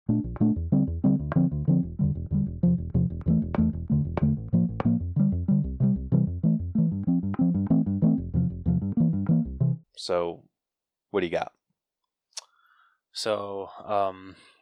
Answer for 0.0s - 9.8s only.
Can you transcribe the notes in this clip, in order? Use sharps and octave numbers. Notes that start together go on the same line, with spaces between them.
A#2 A3 D4
A#1
A#2 A3 D4
E2
D3 G3 C4
E2
D3 G3 C4
D2
D3 F3 C4
D2
D3 F3 C4
E1
E2 D3 G3
E1
E2 D3 G3
E1
E2 C3 F3
E1
E2 C3 F3
E1
E2 E3 A3
E1
E2 E3 A3
E1
E2 D3 A3
E1
E2 D3 A3
A1
A2 F3 A#3
A1
A2 F3 A#3
F2
D3 G3
F2
D3 G3
C2
C3 E3 G3
C2
C3 E3 G3
F2
E3 A3
F2
E3 A3
G2
F3 C4
G2
F3 C4
G2
E3 A3 C4
G2
E3 A3 C4
F1
E2 C3 F3
F1
E2 C3 F3
G2
E3 A#3
G2
E3 A#3
C2
C3 E3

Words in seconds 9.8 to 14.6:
So what do you got? So, um,